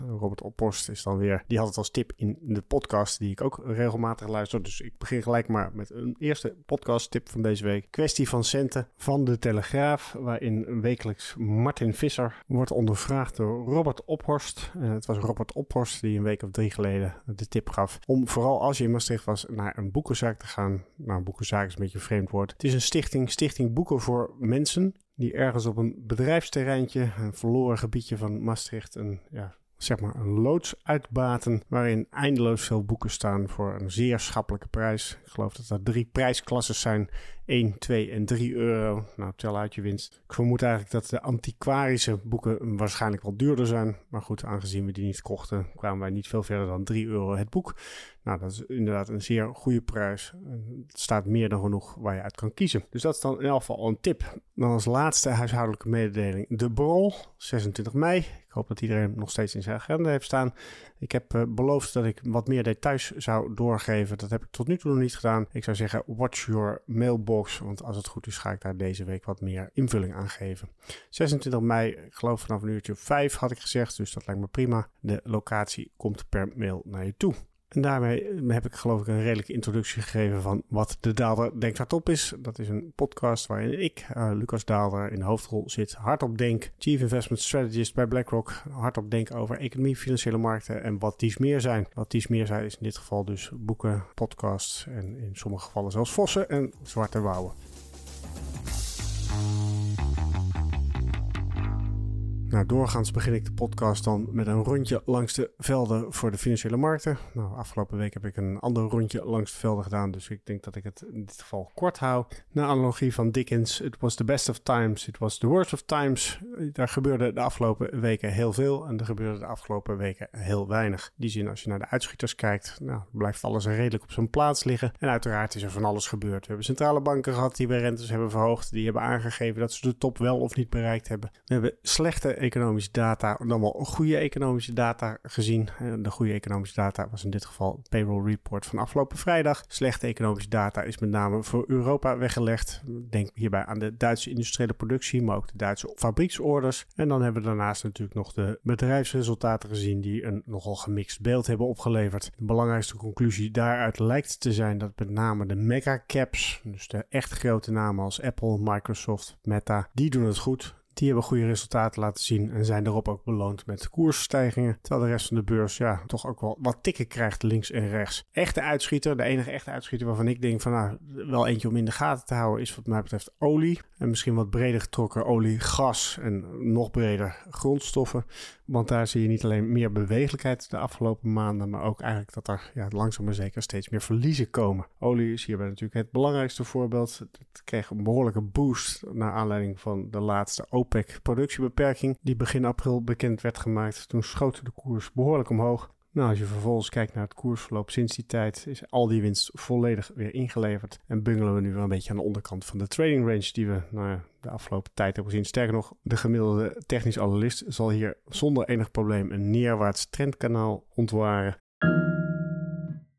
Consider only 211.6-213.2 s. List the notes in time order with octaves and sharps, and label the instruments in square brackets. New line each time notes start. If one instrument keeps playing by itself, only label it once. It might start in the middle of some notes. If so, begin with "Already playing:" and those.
[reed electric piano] E2 D#3 F3 D#5 F6 G#6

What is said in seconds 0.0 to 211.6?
Robert Ophorst is dan weer, die had het als tip in de podcast die ik ook regelmatig luister. Dus ik begin gelijk maar met een eerste podcast tip van deze week. Kwestie van centen van de Telegraaf, waarin wekelijks Martin Visser wordt ondervraagd door Robert Ophorst. En het was Robert Ophorst die een week of drie geleden de tip gaf om vooral als je in Maastricht was naar een boekenzaak te gaan. Nou, een boekenzaak is een beetje een vreemd woord. Het is een stichting, Stichting Boeken voor mensen die ergens op een bedrijfsterreintje, een verloren gebiedje van Maastricht, een ja, zeg maar een loods uitbaten waarin eindeloos veel boeken staan voor een zeer schappelijke prijs. Ik geloof dat er drie prijsklassen zijn. 1, 2 en 3 euro. Nou, tel uit je winst. Ik vermoed eigenlijk dat de antiquarische boeken waarschijnlijk wel duurder zijn. Maar goed, aangezien we die niet kochten, kwamen wij niet veel verder dan 3 euro het boek. Nou, dat is inderdaad een zeer goede prijs. Het staat meer dan genoeg waar je uit kan kiezen. Dus dat is dan in elk geval een tip. Dan als laatste huishoudelijke mededeling. De Brol, 26 mei. Ik hoop dat iedereen nog steeds in zijn agenda heeft staan. Ik heb uh, beloofd dat ik wat meer details zou doorgeven. Dat heb ik tot nu toe nog niet gedaan. Ik zou zeggen, watch your mailbox. Want als het goed is, ga ik daar deze week wat meer invulling aan geven. 26 mei, ik geloof vanaf een uurtje 5 had ik gezegd. Dus dat lijkt me prima. De locatie komt per mail naar je toe. En daarmee heb ik geloof ik een redelijke introductie gegeven van wat de Daalder Denkt Hardop is. Dat is een podcast waarin ik, uh, Lucas Daalder, in de hoofdrol zit. Hardop denk, Chief Investment Strategist bij BlackRock. Hardop denk over economie, financiële markten en wat dies meer zijn. Wat dies meer zijn is in dit geval dus boeken, podcasts en in sommige gevallen zelfs vossen en zwarte wouwen. Nou, doorgaans begin ik de podcast dan met een rondje langs de velden voor de financiële markten. Nou, afgelopen week heb ik een ander rondje langs de velden gedaan, dus ik denk dat ik het in dit geval kort hou. Na analogie van Dickens, it was the best of times, it was the worst of times. Daar gebeurde de afgelopen weken heel veel en er gebeurde de afgelopen weken heel weinig. In die zin, als je naar de uitschieters kijkt, nou, blijft alles redelijk op zijn plaats liggen. En uiteraard is er van alles gebeurd. We hebben centrale banken gehad die weer rentes hebben verhoogd, die hebben aangegeven dat ze de top wel of niet bereikt hebben. We hebben slechte economische data, dan wel goede economische data gezien. De goede economische data was in dit geval payroll report van afgelopen vrijdag. Slechte economische data is met name voor Europa weggelegd. Denk hierbij aan de Duitse industriële productie, maar ook de Duitse fabrieksorders. En dan hebben we daarnaast natuurlijk nog de bedrijfsresultaten gezien die een nogal gemixt beeld hebben opgeleverd. De belangrijkste conclusie daaruit lijkt te zijn dat met name de megacaps, dus de echt grote namen als Apple, Microsoft, Meta, die doen het goed. Die hebben goede resultaten laten zien en zijn daarop ook beloond met koersstijgingen. Terwijl de rest van de beurs ja, toch ook wel wat tikken krijgt links en rechts. Echte uitschieter, de enige echte uitschieter waarvan ik denk van nou, wel eentje om in de gaten te houden is wat mij betreft olie. En misschien wat breder getrokken olie, gas en nog breder grondstoffen. Want daar zie je niet alleen meer bewegelijkheid de afgelopen maanden, maar ook eigenlijk dat er ja, langzaam maar zeker steeds meer verliezen komen. Olie is hierbij natuurlijk het belangrijkste voorbeeld. Het kreeg een behoorlijke boost naar aanleiding van de laatste OPEC-productiebeperking, die begin april bekend werd gemaakt. Toen schoot de koers behoorlijk omhoog. Nou, als je vervolgens kijkt naar het koersverloop sinds die tijd, is al die winst volledig weer ingeleverd. En bungelen we nu wel een beetje aan de onderkant van de trading range die we nou de afgelopen tijd hebben gezien. Sterker nog, de gemiddelde technisch analist zal hier zonder enig probleem een neerwaarts trendkanaal ontwaren.